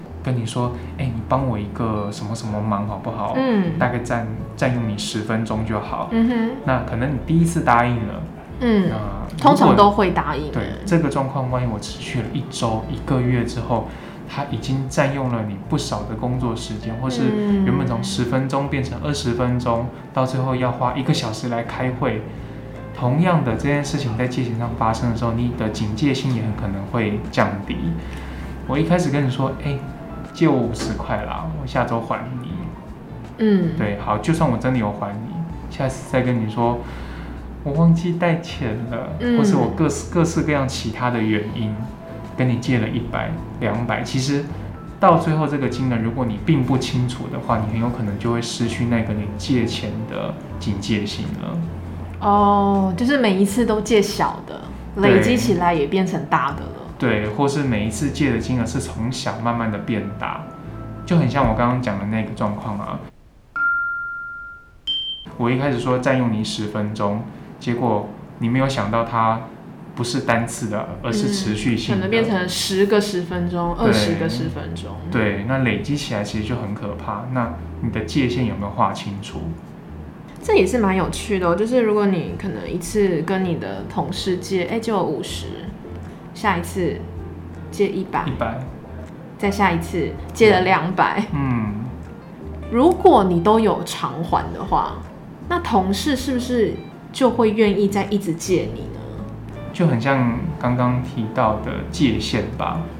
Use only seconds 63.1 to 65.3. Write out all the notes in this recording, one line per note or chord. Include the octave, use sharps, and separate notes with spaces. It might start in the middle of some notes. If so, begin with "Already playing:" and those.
F6
G7